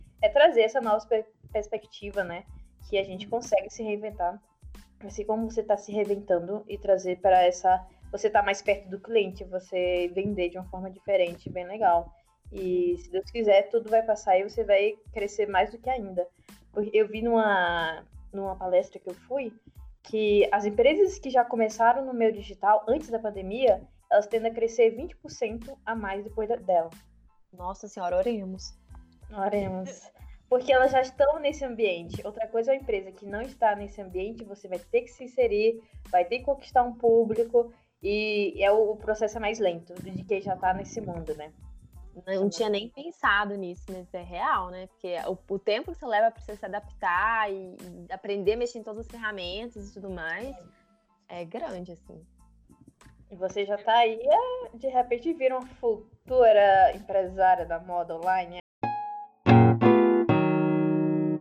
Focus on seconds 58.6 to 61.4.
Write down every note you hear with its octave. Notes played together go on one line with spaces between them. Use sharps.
G#5
F#2 A#2 F#4 G#4 G5
A3 B3 F4 G4 G#4 B4
D#3 F#3 D#4